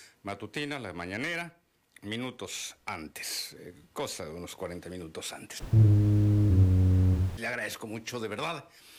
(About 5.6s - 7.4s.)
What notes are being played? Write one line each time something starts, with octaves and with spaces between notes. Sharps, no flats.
A2
G#2
F#2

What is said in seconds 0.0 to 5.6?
matutina, la mañanera, minutos antes, eh, cosa de unos 40 minutos antes.